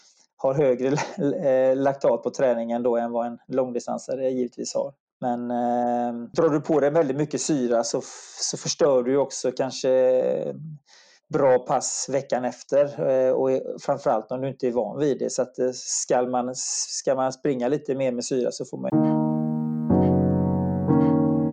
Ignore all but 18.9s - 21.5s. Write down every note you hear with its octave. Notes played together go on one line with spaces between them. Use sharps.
D#3 A#3 D#4
F#2 C#3 F#3 B3 D#4
D#3 A#3 C#4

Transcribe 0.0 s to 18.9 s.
har högre laktat på träningen då än vad en långdistansare givetvis har. Men eh, drar du på dig väldigt mycket syra så, så förstör du också kanske bra pass veckan efter eh, och framförallt om du inte är van vid det. Så att eh, ska man, ska man springa lite mer med syra så får man